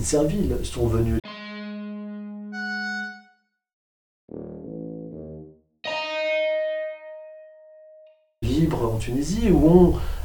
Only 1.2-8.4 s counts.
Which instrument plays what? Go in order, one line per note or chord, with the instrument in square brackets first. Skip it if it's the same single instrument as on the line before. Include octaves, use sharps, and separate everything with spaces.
[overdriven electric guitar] G#3 C6
[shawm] F#5
[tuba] D#1
A1
D#2
[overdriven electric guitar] D#5 A#5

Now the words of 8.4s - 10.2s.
libres en Tunisie ou ont